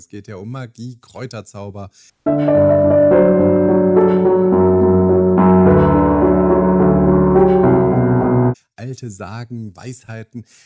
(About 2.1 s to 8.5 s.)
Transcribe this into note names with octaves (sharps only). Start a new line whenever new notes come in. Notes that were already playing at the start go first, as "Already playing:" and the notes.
D3 E5
D5
G2
E5
G2
D5
F#3 C5
G2
F#3
F#3 A4
F#3
F#2
F#2
F#3
F#2
D2 B4
D3
F#3
F#3
D2
F#3
F#3 G4
C2
B2
B2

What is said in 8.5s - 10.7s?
alte Sagen, Weisheiten.